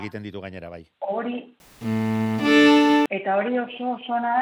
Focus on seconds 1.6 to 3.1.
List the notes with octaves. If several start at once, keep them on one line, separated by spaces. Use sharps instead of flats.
A2
D4 A4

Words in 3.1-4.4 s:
eta hori oso oso da,